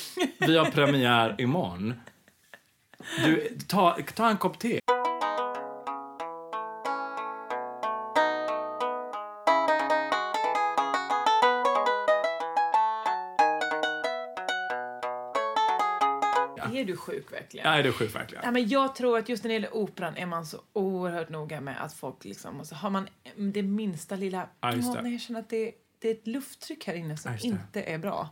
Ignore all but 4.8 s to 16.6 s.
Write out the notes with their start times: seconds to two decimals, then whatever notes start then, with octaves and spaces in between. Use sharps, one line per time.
4.88 B3 B4
5.05 E4
5.21 G#3 D#4
5.37 B3
5.55 C#3
5.87 C#3
6.20 E3
6.53 A3
6.85 E3 C#4
7.17 A3
7.50 B2
7.83 A3
8.15 B2 D#4
8.48 A3
8.80 B3
9.13 G#3
9.47 C#3 E4
9.68 D#4
9.79 C#3
9.90 D#4
10.12 G#3 F#4
10.34 A4
10.44 E3
10.55 G#4
10.78 C#3 G#4
10.94 F#4
11.10 B3 G#4
11.26 A4
11.42 B3 B4
11.65 C#5
11.75 G#3
11.86 B4
12.08 E3 D#5
12.24 E5
12.40 E3
12.57 G#5
12.74 A3 A5
13.06 F#3 A5
13.39 D#3 G#5
13.61 F#5
13.71 D#3
13.83 F#5
14.04 B3 E5
14.37 F#3
14.49 F#5
14.70 B2
15.03 B2
15.35 A3 C#5
15.56 A4
15.68 F#3
15.79 G#4
16.01 C#3 G#4
16.22 G#4
16.33 C#3 B4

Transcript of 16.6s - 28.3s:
Är du sjuk verkligen? Ja, är du sjuk verkligen? Ja, men jag tror att just när det gäller operan är man så oerhört noga med att folk liksom måste, har man det minsta lilla, Ja, det. nej, jag känner att det, det är ett lufttryck här inne som inte är bra.